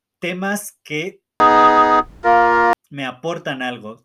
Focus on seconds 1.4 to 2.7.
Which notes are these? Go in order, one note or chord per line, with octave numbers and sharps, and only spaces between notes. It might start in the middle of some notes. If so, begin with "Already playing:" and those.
Already playing: B3 D#4 G#4
A#3 F4 A#4